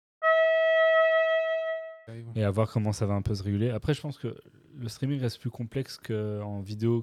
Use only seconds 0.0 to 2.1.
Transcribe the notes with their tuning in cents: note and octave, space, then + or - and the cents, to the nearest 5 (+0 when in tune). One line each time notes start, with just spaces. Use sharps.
E5 -30